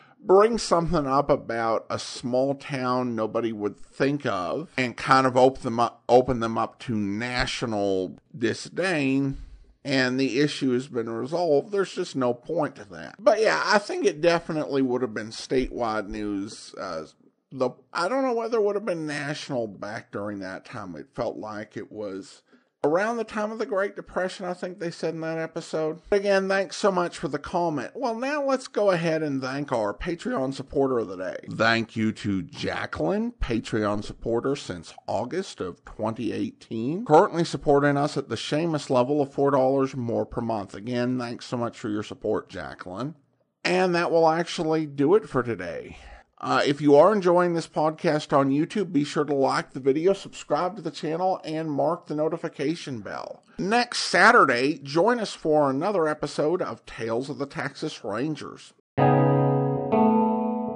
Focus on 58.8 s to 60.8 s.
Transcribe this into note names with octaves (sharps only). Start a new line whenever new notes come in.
C#3 B3 D#4 G5 G#5
A3 B3